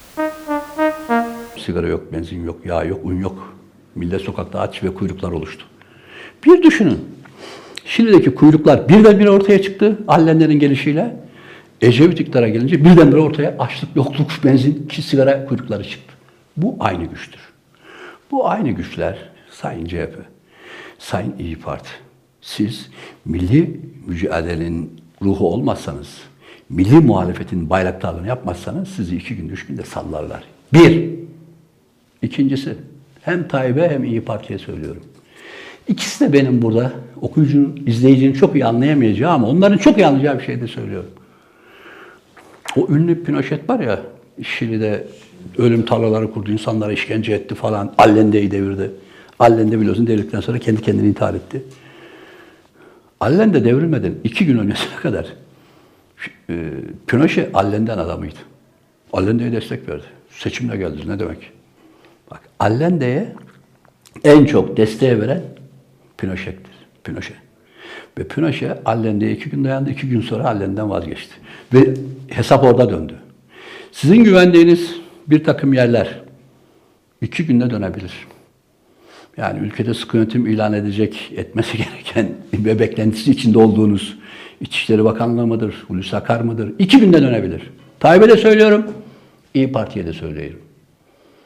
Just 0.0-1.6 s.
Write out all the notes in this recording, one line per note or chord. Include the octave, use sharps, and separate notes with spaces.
D#4
D4
D#4
A#3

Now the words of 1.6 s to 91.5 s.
sigara yok, benzin yok, yağ yok, un yok. Millet sokakta aç ve kuyruklar oluştu. Bir düşünün. Şimdideki kuyruklar birdenbire ortaya çıktı Allender'in gelişiyle. Ecevit iktidara gelince birdenbire ortaya açlık, yokluk, benzin, sigara kuyrukları çıktı. Bu aynı güçtür. Bu aynı güçler Sayın CHP, Sayın İyi Parti. Siz milli mücadelenin ruhu olmazsanız, milli muhalefetin bayraktarlığını yapmazsanız sizi iki gün, üç günde sallarlar. Bir. İkincisi, hem Tayyip'e hem İyi Parti'ye söylüyorum. İkisi de benim burada okuyucunun, izleyicinin çok iyi anlayamayacağı ama onların çok iyi anlayacağı bir şey de söylüyorum. O ünlü Pinochet var ya, Şili'de ölüm tarlaları kurdu, insanlara işkence etti falan. Allende'yi devirdi. Allende biliyorsun devirdikten sonra kendi kendini intihar etti. Allende devrilmeden iki gün öncesine kadar e, Pinochet Allende'nin adamıydı. Allende'ye destek verdi. Seçimle geldi. Ne demek? Allende'ye en çok desteği veren Pinochet'tir. Pinochet. Ve Pinochet Allende'ye iki gün dayandı. iki gün sonra Allende'den vazgeçti. Ve hesap orada döndü. Sizin güvendiğiniz bir takım yerler iki günde dönebilir. Yani ülkede sıkı yönetim ilan edecek, etmesi gereken ve beklentisi içinde olduğunuz İçişleri Bakanlığı mıdır, Hulusi Akar mıdır? İki günde dönebilir. Tayyip'e de söylüyorum, İyi Parti'ye de söylüyorum.